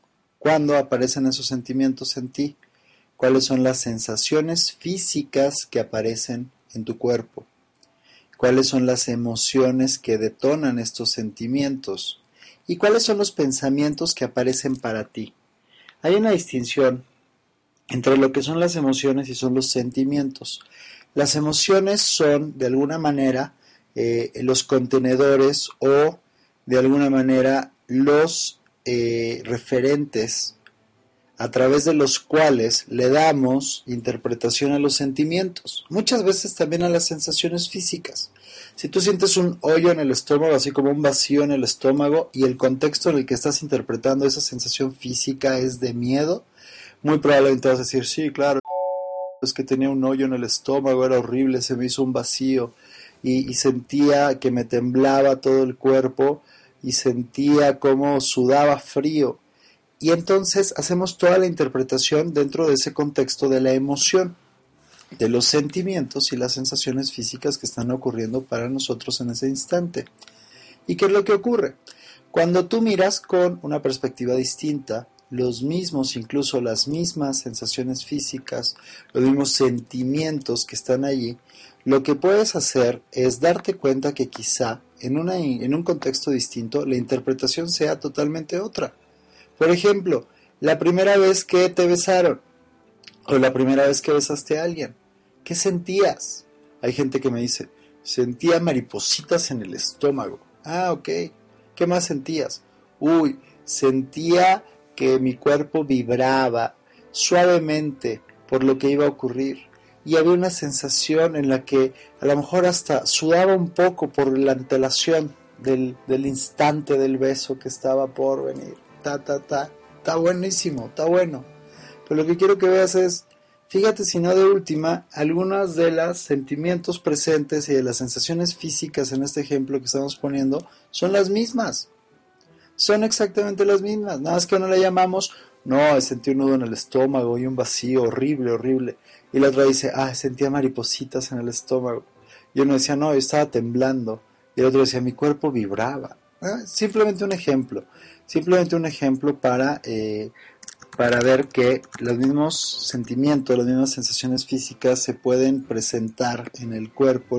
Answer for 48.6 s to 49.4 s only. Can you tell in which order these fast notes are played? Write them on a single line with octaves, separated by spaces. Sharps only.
A5 F#5 C#5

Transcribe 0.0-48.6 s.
cuando aparecen esos sentimientos en ti, cuáles son las sensaciones físicas que aparecen en tu cuerpo, cuáles son las emociones que detonan estos sentimientos y cuáles son los pensamientos que aparecen para ti. Hay una distinción entre lo que son las emociones y son los sentimientos. Las emociones son, de alguna manera, eh, los contenedores o, de alguna manera, los eh, referentes a través de los cuales le damos interpretación a los sentimientos, muchas veces también a las sensaciones físicas. Si tú sientes un hoyo en el estómago, así como un vacío en el estómago, y el contexto en el que estás interpretando esa sensación física es de miedo, muy probablemente vas a decir, sí, claro,